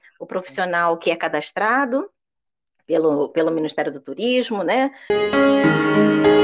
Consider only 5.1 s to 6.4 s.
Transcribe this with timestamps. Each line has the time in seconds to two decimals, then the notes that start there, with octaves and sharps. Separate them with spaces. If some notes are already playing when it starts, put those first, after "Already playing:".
Already playing: G#3 G#4
5.33 C#4
5.64 D#3
5.94 G#3
6.24 G#4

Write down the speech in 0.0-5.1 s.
O profissional que é cadastrado pelo, pelo Ministério do Turismo, né?